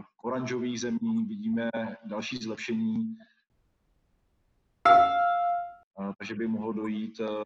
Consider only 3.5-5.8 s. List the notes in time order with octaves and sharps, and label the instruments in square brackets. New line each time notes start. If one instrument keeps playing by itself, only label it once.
[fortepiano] F5 E6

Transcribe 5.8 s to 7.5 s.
takže by mohlo dojít